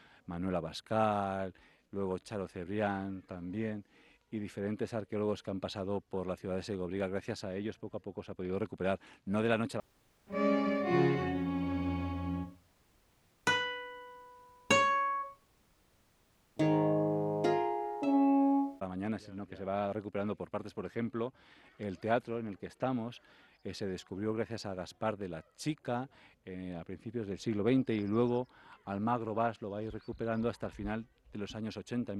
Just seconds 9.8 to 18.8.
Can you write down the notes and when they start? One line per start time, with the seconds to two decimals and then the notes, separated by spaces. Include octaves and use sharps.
10.31 G3 G#3 C#4 D5
10.85 C#3 F3 F4 F#4
11.23 F2 C#4
13.47 B4
14.71 C#5
16.59 G#2 D#3 C#5
17.44 F4 G#4 A#4
18.03 C#4 E5